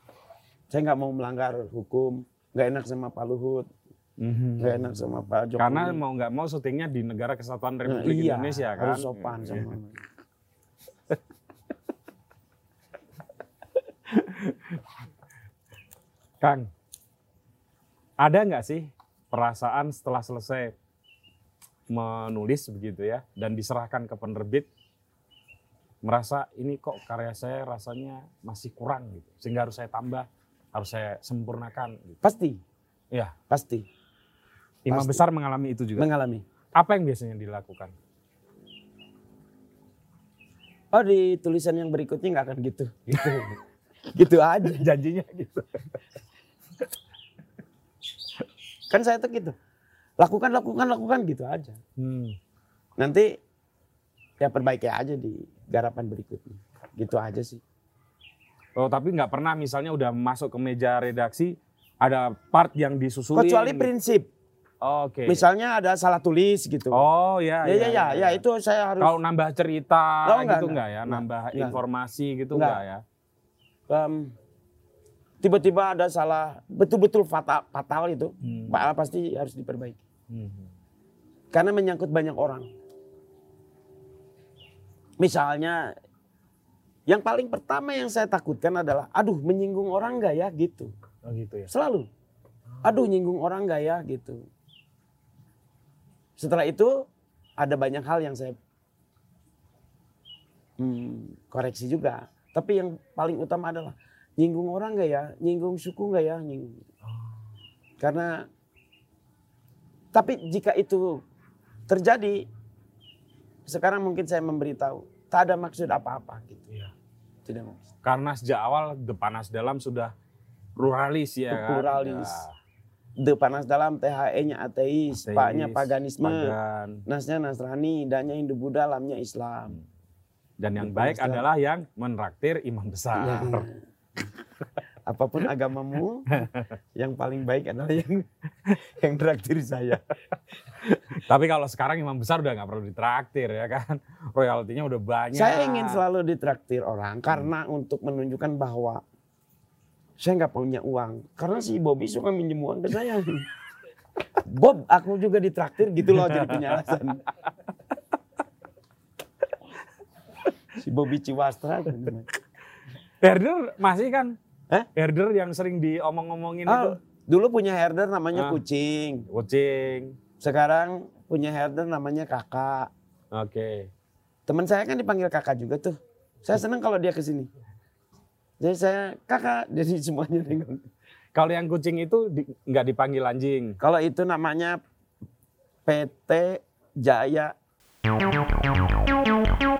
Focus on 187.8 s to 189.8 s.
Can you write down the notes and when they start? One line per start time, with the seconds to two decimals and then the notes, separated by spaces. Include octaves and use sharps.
188.04 A2
188.20 G3
188.32 D3
188.48 D1
188.63 C#3
188.75 F#2
188.89 G#1
189.07 C#4
189.25 A3
189.45 F#1
189.61 C#4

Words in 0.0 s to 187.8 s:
Saya nggak mau melanggar hukum, nggak enak sama Pak Luhut, Mhm. nggak enak sama Pak Jokowi. Karena mau nggak mau syutingnya di negara kesatuan Nah, Republik iya, Indonesia kan. harus sopan sama. Kang, ada nggak sih perasaan setelah selesai menulis begitu ya dan diserahkan ke penerbit merasa ini kok karya saya rasanya masih kurang gitu sehingga harus saya tambah harus saya sempurnakan gitu. Pasti, ya pasti imam Pasti. besar mengalami itu juga mengalami. apa yang biasanya dilakukan Oh di tulisan yang berikutnya nggak akan gitu, gitu, gitu aja. janjinya gitu Kan saya tuh gitu, lakukan, lakukan, lakukan gitu aja. Hmm. Nanti ya perbaiki aja di garapan berikutnya, gitu aja sih. oh tapi nggak pernah misalnya udah masuk ke meja redaksi ada part yang disusulin Kecuali prinsip, oke misalnya ada salah tulis gitu. oh ya ya, ya, ya, ya, itu saya harus. Kalau nambah cerita Oh, enggak, gitu enggak. enggak ya? Nambah enggak. informasi gitu Enggak. enggak, ya? em, tiba-tiba ada salah, betul-betul fatal, fatal itu, Hmm. Pasti harus diperbaiki. Hmm. Karena menyangkut banyak orang. Misalnya, yang paling pertama yang saya takutkan adalah, aduh menyinggung orang nggak ya gitu. Oh gitu ya. Selalu. Aduh nyinggung orang nggak ya gitu. Setelah itu ada banyak hal yang saya hmm, koreksi juga. Tapi yang paling utama adalah nyinggung orang nggak ya, nyinggung suku nggak ya, nyinggung. Karena tapi jika itu terjadi sekarang mungkin saya memberitahu, tak ada maksud apa-apa gitu. Iya. Tidak maksud. Karena sejak awal The Panas Dalam sudah pluralis ya kan? Pluralis. Ya, De panas dalam THE-nya ateis, ateis, Pak-nya paganisme, pagan. Nasnya Nasrani, Dan-nya Hindu Buddha, Lamnya Islam. Dan yang The baik Panas Dalam. adalah yang menraktir imam besar. Apa pun agamamu, yang paling baik adalah yang yang traktir saya. Tapi kalau sekarang imam besar udah nggak perlu ditraktir ya kan? Royaltinya udah banyak. Saya ingin selalu ditraktir orang karena untuk menunjukkan bahwa saya nggak punya uang. Karena si Bobby suka minjem uang ke saya. Bob, aku juga ditraktir gitu loh jadi punya alasan. si Bobby Ciwastra. Herder masih kan? Hah? Herder yang sering diomong-omongin itu. Oh, dulu punya herder namanya Ah. kucing. Kucing. Sekarang punya herder namanya kakak. Oke. Teman saya kan dipanggil kakak juga tuh. Saya senang kalau dia ke sini. Jadi saya kakak, jadi semuanya nengok. Kalau yang kucing itu di- nggak dipanggil anjing. Kalau itu namanya PT Jaya